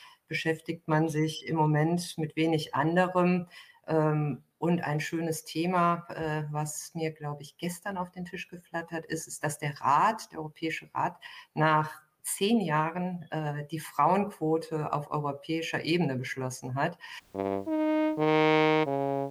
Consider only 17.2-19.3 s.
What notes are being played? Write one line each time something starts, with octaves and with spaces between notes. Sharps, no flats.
G2
D#4
D#3
C#3